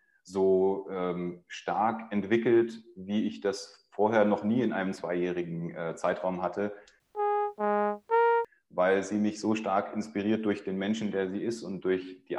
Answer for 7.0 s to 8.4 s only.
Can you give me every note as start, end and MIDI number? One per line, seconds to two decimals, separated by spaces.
7.17 7.47 68
7.60 7.94 56
8.11 8.40 70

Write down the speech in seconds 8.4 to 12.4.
weil sie mich so stark inspiriert durch den Menschen, der sie ist und durch die